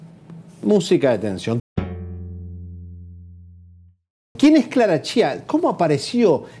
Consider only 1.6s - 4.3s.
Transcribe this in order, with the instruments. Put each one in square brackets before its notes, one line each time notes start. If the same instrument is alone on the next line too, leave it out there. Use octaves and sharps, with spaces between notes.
[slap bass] F2 F#3 G3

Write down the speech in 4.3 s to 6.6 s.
¿Quién es Clara Chía? ¿Cómo apareció?